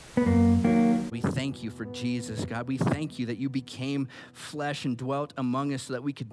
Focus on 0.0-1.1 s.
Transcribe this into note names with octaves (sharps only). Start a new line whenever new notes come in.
B3
F#2 A#3
D#3 F#3 A#3